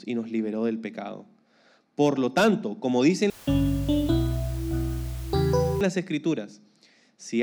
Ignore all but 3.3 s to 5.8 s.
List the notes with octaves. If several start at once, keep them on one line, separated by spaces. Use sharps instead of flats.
A1 G2 D3 C#4
D4
B1 B2 E4
B1 B2
E2 C#3 E3 G4
B4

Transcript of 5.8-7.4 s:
las Escrituras, si